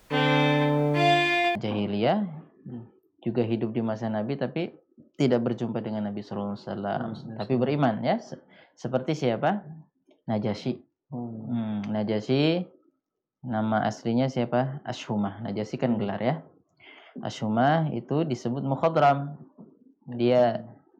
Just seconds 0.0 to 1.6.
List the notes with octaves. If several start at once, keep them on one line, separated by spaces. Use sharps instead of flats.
D3 C4 D4
F4 F5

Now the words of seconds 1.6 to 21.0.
jahiliyah hmm juga hidup di masa Nabi tapi tidak berjumpa dengan Nabi wasallam. Hmm, tapi beriman ya. Se- seperti siapa? Najasyi Oh. Hmm, Najasyi nama aslinya siapa? Ashumah Najasyi kan gelar ya. Ashumah itu disebut mukhadram. Dia